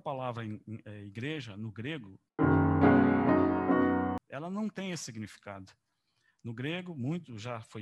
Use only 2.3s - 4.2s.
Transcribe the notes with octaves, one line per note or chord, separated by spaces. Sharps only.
F#1 F#2 D#3
B1 B2 G#3 C#4
F#1 F#2 F#3 D#4
F#2 F#3 B3 D#4 F#4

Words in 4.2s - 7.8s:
ela não tem esse significado. No grego, muito já foi